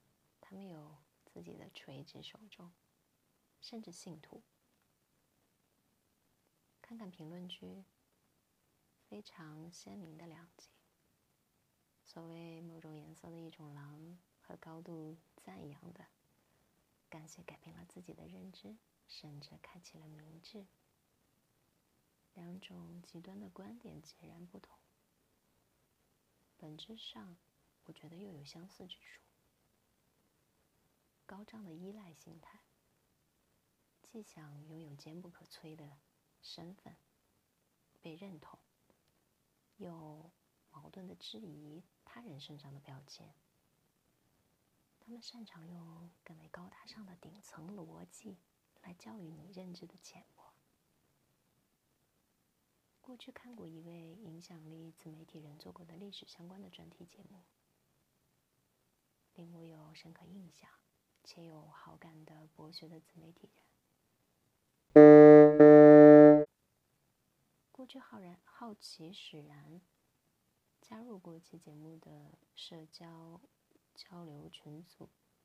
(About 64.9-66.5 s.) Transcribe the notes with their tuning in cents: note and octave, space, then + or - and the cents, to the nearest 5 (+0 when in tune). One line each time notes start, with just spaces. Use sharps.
D3 +40
D3 +30